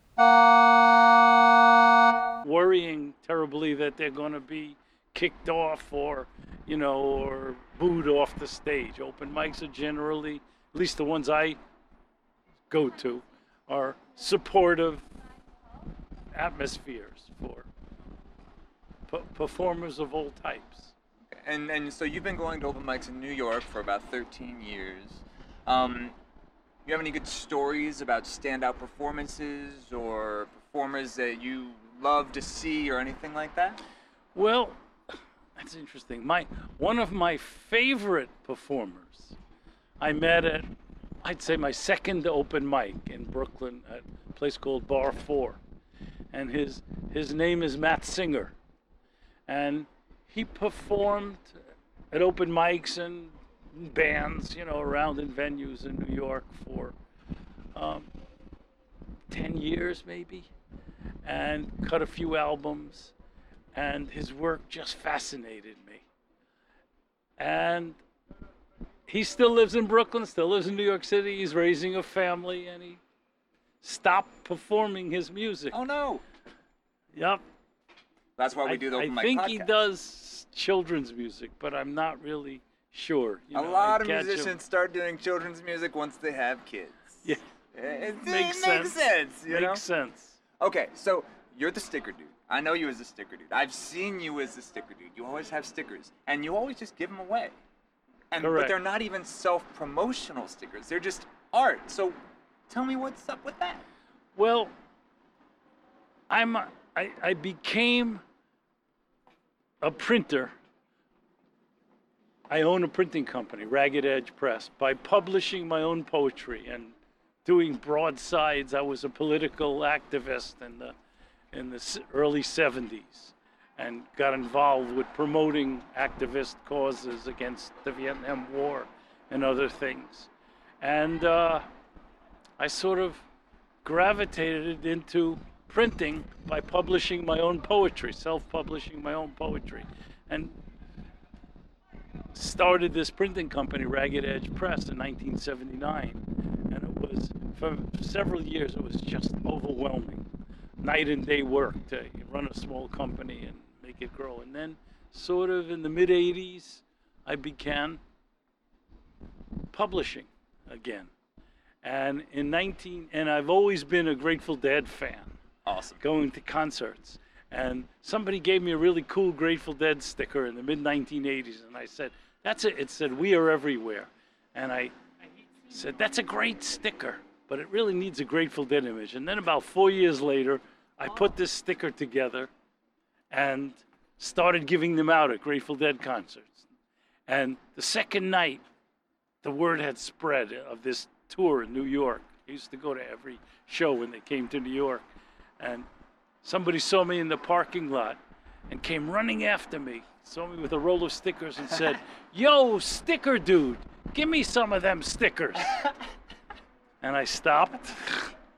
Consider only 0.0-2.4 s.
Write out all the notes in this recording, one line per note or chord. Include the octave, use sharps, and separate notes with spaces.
A#3 F#5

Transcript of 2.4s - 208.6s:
worrying terribly that they're going to be kicked off or, you know, or booed off the stage. Open mics are generally, at least the ones I go to, are supportive atmospheres for p- performers of all types. And and so you've been going to open mics in New York for about 13 years. Um, you have any good stories about standout performances or performers that you love to see or anything like that? Well, that's interesting. My one of my favorite performers I met at I'd say my second open mic in Brooklyn at a place called Bar 4. And his his name is Matt Singer. And he performed at open mics and bands, you know, around in venues in New York for um, 10 years maybe and cut a few albums and his work just fascinated me. And he still lives in Brooklyn, still lives in New York City. He's raising a family and he stopped performing his music. Oh no. Yep. That's why we I, do the open I mic think he does children's music, but I'm not really sure. You a know, lot I of catch him- musicians start doing children's music once they have kids. Yeah. It, it Makes makes sense. sense. you Makes know? sense. Okay, so you're the sticker dude. I know you as the sticker dude. I've seen you as the sticker dude. You always have stickers, and you always just give them away. And but they're not even self-promotional stickers. They're just art. So tell me what's up with that. Well, I'm I became a printer. I own a printing company, Ragged Edge Press, by publishing my own poetry and doing broadsides. I was a political activist in the in the early 70s and got involved with promoting activist causes against the Vietnam War and other things. And uh, I sort of gravitated into printing by publishing my own poetry, self publishing my own poetry. And started this printing company, Ragged Edge Press, in 1979. And it was, for several years, it was just overwhelming. Night and day work to run a small company and make it grow. And then, sort of in the mid 80s, I began publishing again. And in 19, and I've always been a Grateful Dead fan. Awesome. Going to concerts. And somebody gave me a really cool Grateful Dead sticker in the mid 1980s. And I said, That's it. It said, We are everywhere. And I said, That's a great sticker, but it really needs a Grateful Dead image. And then about four years later, I put this sticker together and started giving them out at Grateful Dead concerts. And the second night, the word had spread of this tour in New York. I used to go to every show when they came to New York. And somebody saw me in the parking lot and came running after me, saw me with a roll of stickers and said, Yo, sticker dude, give me some of them stickers. and I stopped